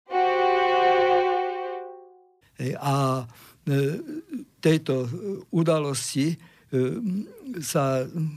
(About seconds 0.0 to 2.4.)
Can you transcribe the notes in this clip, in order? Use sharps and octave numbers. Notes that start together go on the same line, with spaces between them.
F#4 G4 C5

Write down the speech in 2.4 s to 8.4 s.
A e, tejto udalosti sa